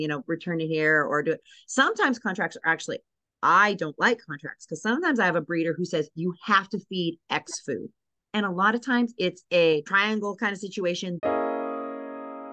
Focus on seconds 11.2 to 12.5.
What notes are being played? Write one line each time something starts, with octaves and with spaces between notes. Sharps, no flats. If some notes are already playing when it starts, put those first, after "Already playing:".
A#3 C#4 E4 G#4 D#5